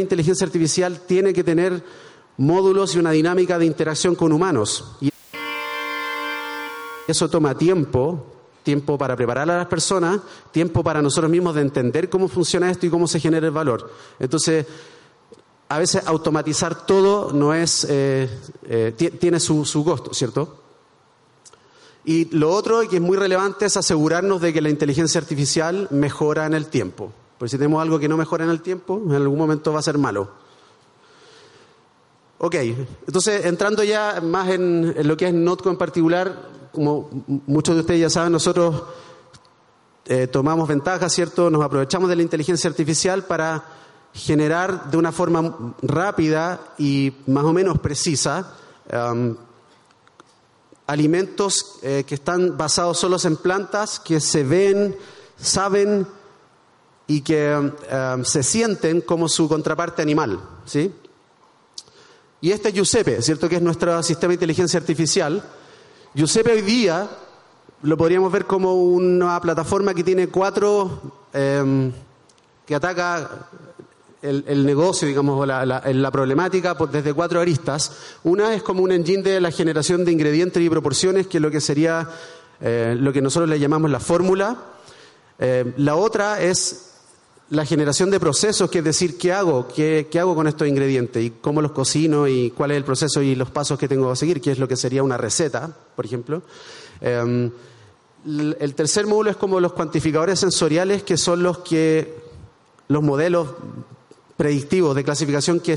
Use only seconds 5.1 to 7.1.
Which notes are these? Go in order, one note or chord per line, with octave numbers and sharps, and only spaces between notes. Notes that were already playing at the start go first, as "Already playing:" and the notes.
D4 A#4 C5 C#6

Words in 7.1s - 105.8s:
eso toma tiempo, tiempo para preparar a las personas, tiempo para nosotros mismos de entender cómo funciona esto y cómo se genera el valor. Entonces, a veces automatizar todo no es, eh, eh, tiene su, su costo, ¿cierto? Y lo otro que es muy relevante es asegurarnos de que la inteligencia artificial mejora en el tiempo. Porque si tenemos algo que no mejora en el tiempo, en algún momento va a ser malo. Ok, entonces entrando ya más en, en lo que es Notco en particular, como muchos de ustedes ya saben, nosotros eh, tomamos ventaja, ¿cierto? Nos aprovechamos de la inteligencia artificial para generar de una forma rápida y más o menos precisa um, alimentos eh, que están basados solo en plantas, que se ven, saben y que um, se sienten como su contraparte animal, ¿sí? Y este es Giuseppe, ¿cierto? Que es nuestro sistema de inteligencia artificial. Giuseppe hoy día lo podríamos ver como una plataforma que tiene cuatro, eh, que ataca el, negocio, digamos, la, problemática desde cuatro aristas. Una es como un engine de la generación de ingredientes y proporciones, que es lo que sería eh, lo que nosotros le llamamos la fórmula. Eh, la otra es la generación de procesos, que es decir, ¿qué hago? ¿Qué, ¿Qué, hago con estos ingredientes? ¿Y cómo los cocino? ¿Y cuál es el proceso y los pasos que tengo que seguir? ¿Qué es lo que sería una receta, por ejemplo? Eh, el tercer módulo es como los cuantificadores sensoriales, que son los que los modelos predictivos de clasificación que